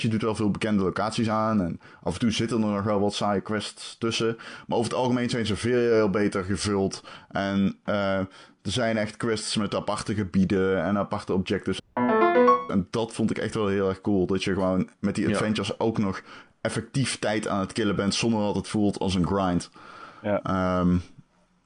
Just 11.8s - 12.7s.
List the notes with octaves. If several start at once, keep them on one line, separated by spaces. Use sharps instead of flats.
B2
A3
F4
B3
C#6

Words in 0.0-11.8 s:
Je doet wel veel bekende locaties aan en af en toe zitten er nog wel wat saaie quests tussen. Maar over het algemeen zijn ze veel beter gevuld. En eh, er zijn echt quests met aparte gebieden en aparte objectives.